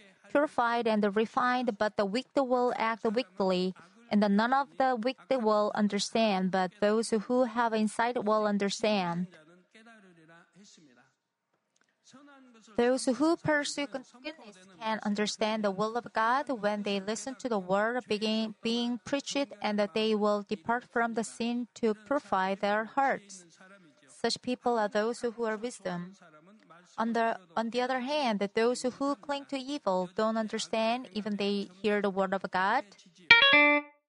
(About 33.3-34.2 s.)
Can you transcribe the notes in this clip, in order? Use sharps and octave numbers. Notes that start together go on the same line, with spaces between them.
A#4
C#5
D4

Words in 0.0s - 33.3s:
purified, and refined, but the wicked will act wickedly, and none of the wicked will understand, but those who have insight will understand. Those who pursue goodness can understand the will of God when they listen to the word being, being preached and that they will depart from the sin to purify their hearts. Such people are those who are wisdom. On the, on the other hand, those who cling to evil don't understand even they hear the word of God.